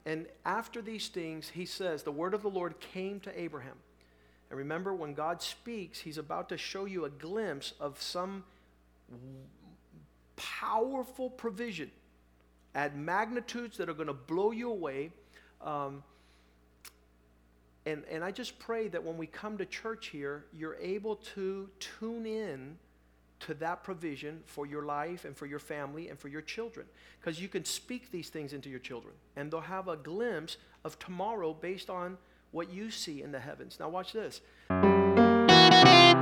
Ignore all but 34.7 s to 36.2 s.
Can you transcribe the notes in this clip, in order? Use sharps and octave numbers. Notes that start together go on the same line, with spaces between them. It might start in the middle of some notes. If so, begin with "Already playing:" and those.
Already playing: F#2
G3
A#3
E3 F#4
F#4
C3 F#4
F4